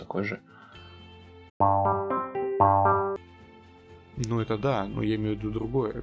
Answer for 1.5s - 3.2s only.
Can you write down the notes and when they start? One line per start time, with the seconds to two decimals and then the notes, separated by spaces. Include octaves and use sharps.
1.60 G2
1.85 G3
2.10 C4
2.35 G4
2.60 G2
2.85 G3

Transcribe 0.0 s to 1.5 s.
такой же.